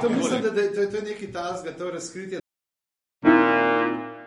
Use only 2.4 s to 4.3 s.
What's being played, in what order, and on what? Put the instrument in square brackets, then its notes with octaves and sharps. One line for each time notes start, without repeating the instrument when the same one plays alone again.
[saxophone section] A#2 [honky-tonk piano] D#3 C4 E4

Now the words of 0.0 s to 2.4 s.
To mislim, da, da je- to je, to je neki tasga, to razkritje,